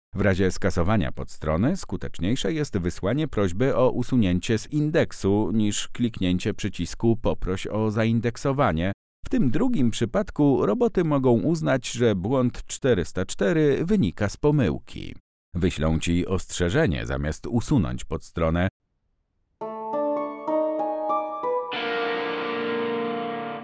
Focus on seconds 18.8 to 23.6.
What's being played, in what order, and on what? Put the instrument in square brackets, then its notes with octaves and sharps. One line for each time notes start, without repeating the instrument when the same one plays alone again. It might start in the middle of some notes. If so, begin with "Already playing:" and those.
[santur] A3
D4
C#6
D#4
G#5
D6
B4
[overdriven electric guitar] D3 A#3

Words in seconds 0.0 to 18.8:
w razie skasowania podstrony skuteczniejsze jest wysłanie prośby o usunięcie z indeksu niż kliknięcie przycisku Poproś o zaindeksowanie. W tym drugim przypadku roboty mogą uznać, że błąd 404 wynika z pomyłki. Wyślą ci ostrzeżenie zamiast usunąć podstronę.